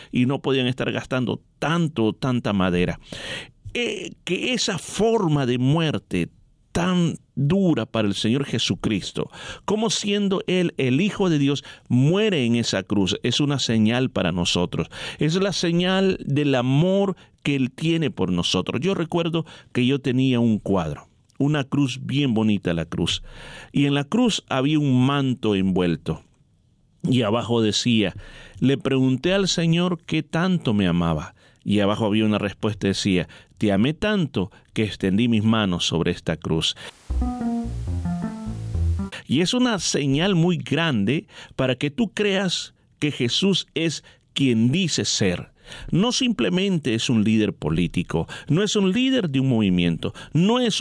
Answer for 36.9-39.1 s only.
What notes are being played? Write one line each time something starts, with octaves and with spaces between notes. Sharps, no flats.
B1
B3
A#3
A#1
F2
F3
A3
A1
E2
G3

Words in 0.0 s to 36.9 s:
y no podían estar gastando tanto, tanta madera. Eh, que esa forma de muerte tan dura para el Señor Jesucristo, como siendo Él el Hijo de Dios, muere en esa cruz, es una señal para nosotros, es la señal del amor que Él tiene por nosotros. Yo recuerdo que yo tenía un cuadro, una cruz bien bonita la cruz, y en la cruz había un manto envuelto. Y abajo decía, le pregunté al Señor qué tanto me amaba. Y abajo había una respuesta decía, te amé tanto que extendí mis manos sobre esta cruz.